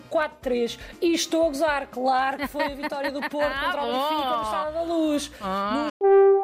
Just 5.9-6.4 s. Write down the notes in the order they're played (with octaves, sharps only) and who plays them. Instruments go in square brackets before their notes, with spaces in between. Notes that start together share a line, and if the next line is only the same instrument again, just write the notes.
[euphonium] G4